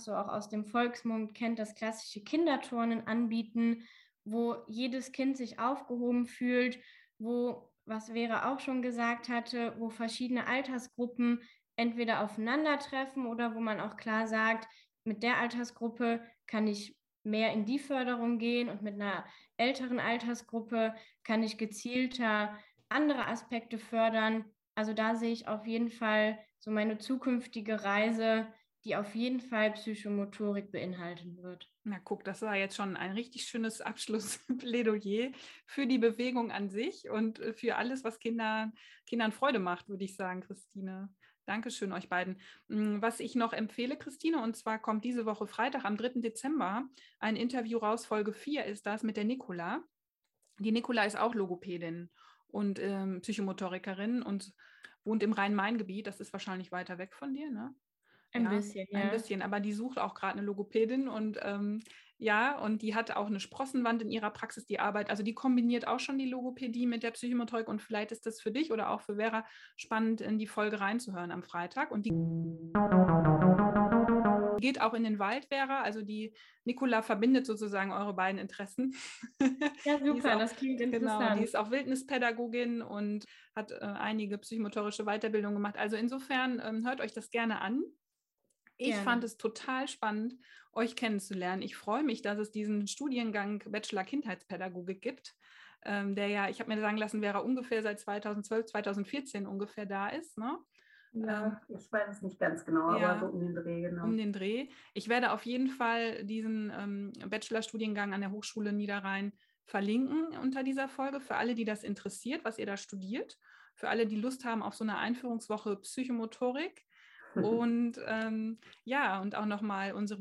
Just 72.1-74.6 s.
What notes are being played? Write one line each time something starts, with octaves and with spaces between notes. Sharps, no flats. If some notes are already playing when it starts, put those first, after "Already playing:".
Already playing: E3
G#3
F#3
E3
D#3
F#3
G#3
G#3
A#3
A#3
G#3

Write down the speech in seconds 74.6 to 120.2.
geht auch in den Wald, Vera. Also die Nicola verbindet sozusagen eure beiden Interessen. Ja, super, auch, das klingt interessant. Genau, die ist auch Wildnispädagogin und hat äh, einige psychomotorische Weiterbildungen gemacht. Also insofern ähm, hört euch das gerne an. Ich Gerne. fand es total spannend, euch kennenzulernen. Ich freue mich, dass es diesen Studiengang Bachelor Kindheitspädagogik gibt, ähm, der ja, ich habe mir sagen lassen, wäre ungefähr seit 2012, 2014 ungefähr da ist. Ne? Ja, ähm, ich weiß es nicht ganz genau, ja, aber so um den Dreh, genau. Um den Dreh. Ich werde auf jeden Fall diesen ähm, Bachelorstudiengang an der Hochschule Niederrhein verlinken unter dieser Folge für alle, die das interessiert, was ihr da studiert. Für alle, die Lust haben auf so eine Einführungswoche Psychomotorik und ähm, ja, und auch nochmal unsere